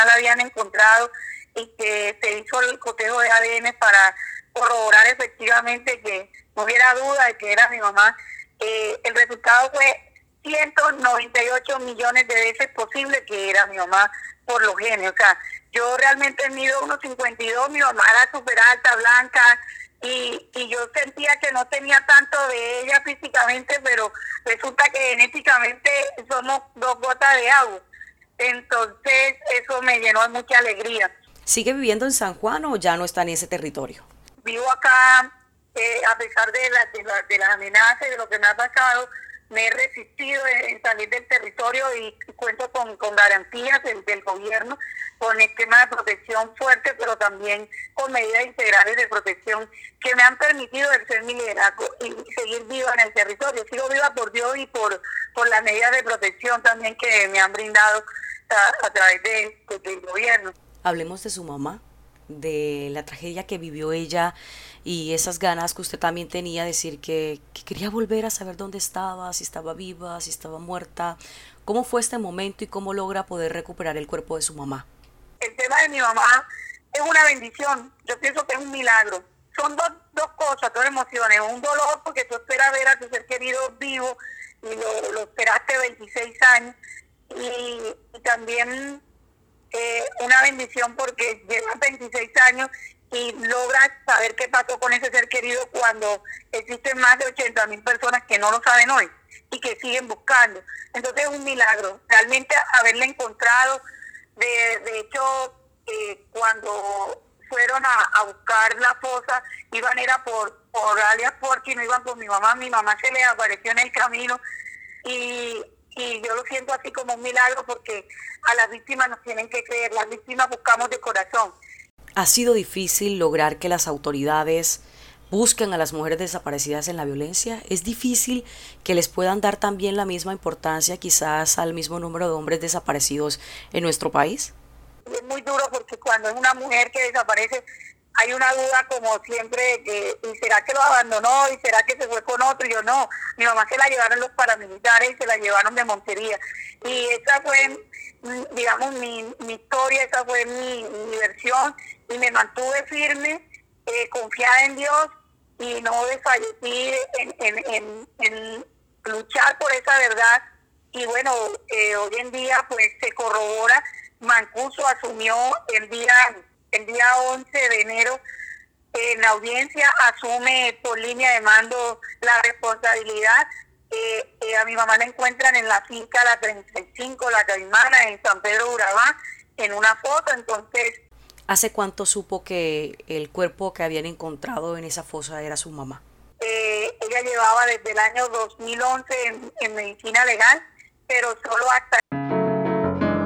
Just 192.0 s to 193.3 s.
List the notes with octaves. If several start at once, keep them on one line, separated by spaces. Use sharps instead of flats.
C#3
F#3 A3 E4
C#3
F#3 A3 E4
F#1
E3 G#3 D4